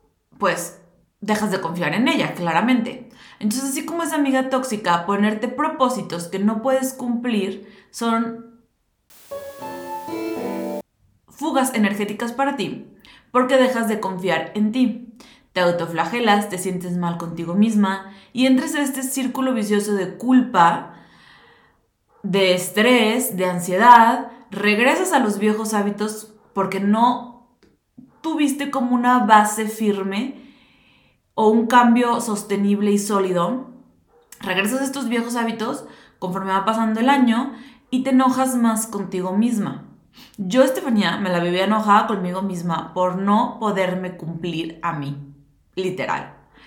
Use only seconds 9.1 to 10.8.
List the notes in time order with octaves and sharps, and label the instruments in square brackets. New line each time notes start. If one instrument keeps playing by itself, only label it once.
[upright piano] C#5
[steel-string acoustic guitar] F2 C4 A5
E4 F4 A4
[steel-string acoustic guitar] G3 A#4 D5 [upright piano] B3 E4 A4